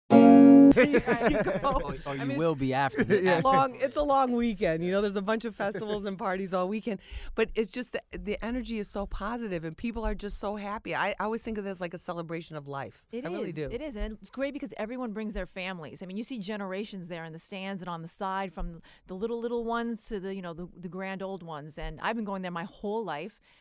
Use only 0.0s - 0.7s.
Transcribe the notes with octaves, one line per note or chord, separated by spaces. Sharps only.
C#3 F#3 A#3 C#4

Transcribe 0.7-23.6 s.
go- you go. Or, or oh, oh, I you mean, will be after. it's a long it's a long weekend you know there's a bunch of festivals and parties all weekend but it's just the, the energy is so positive and people are just so happy i, I always think of this like a celebration of life It i is. really do It is, and it's great because everyone brings their families. I mean, you see generations there in the stands and on the side, from the little little ones to the you know the, the grand old ones. And I've been going there my whole life,